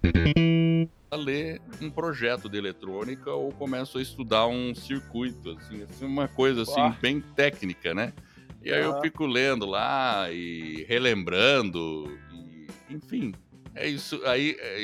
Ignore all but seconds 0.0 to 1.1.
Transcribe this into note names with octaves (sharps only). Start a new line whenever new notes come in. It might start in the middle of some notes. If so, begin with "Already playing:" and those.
E2
E2
D3
E3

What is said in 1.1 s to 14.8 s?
a ler um projeto de eletrônica ou começo a estudar um circuito, assim, assim, uma coisa assim, bem técnica, né? E aí eu fico lendo lá e relembrando, e, enfim, é isso. Aí, é,